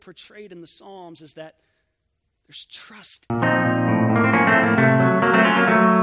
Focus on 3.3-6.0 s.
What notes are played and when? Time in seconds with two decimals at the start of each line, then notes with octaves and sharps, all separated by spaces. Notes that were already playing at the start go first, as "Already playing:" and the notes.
Already playing: A#2
3.42 F3 C4 D#4
3.65 A#2
3.88 A2
4.09 A2
4.16 A#3
4.24 C4
4.33 F3 A#3 C#4
4.47 A3 C4
4.55 A2
4.63 A#3
4.78 C3 A3
5.00 F#3
5.22 F#3 A#3
5.34 A3 C4
5.45 F#3 C#4 F4
5.56 A#3
5.68 F#3 A3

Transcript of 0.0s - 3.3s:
portrayed in the Psalms is that there's trust